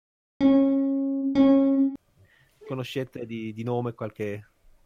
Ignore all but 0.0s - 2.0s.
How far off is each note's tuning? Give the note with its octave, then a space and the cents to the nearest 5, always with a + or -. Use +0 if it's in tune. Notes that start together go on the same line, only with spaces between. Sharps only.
C#4 -25
C#4 -25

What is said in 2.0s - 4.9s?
Conoscete di, di nome qualche